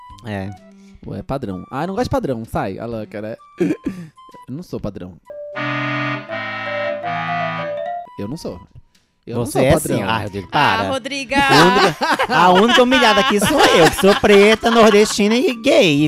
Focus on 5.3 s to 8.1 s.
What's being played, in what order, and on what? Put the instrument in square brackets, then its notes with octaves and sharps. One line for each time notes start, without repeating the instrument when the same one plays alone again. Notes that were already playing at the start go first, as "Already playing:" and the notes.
Already playing: [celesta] D5
[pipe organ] C3 G#3 B3 D4
[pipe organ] A2 G#3 C4 [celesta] E5
[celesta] D5
D5
E5
[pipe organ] A2 E3 B3 [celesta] F5
[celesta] G#5
F5
E5
D5
E5
F5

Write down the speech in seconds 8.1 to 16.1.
Eu não sou. Eu você não é sou assim. padrão. Ah, Rodrigo, Ah, para. Rodriga! A única, a única humilhada aqui sou eu, que sou preta, nordestina e gay e